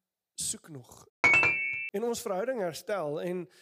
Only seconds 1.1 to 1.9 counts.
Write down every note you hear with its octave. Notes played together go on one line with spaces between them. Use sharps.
C#7
E7
D7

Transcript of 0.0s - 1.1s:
soek nog.